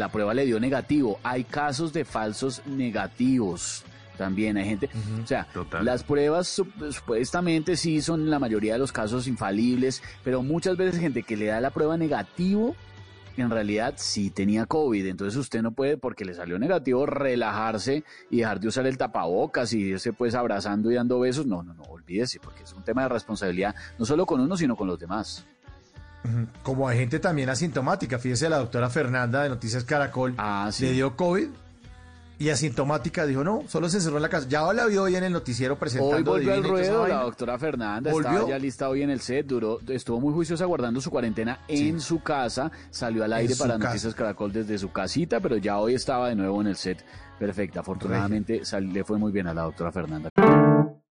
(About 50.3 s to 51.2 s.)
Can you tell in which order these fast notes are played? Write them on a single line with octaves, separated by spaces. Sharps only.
G3 A3 D3 D#3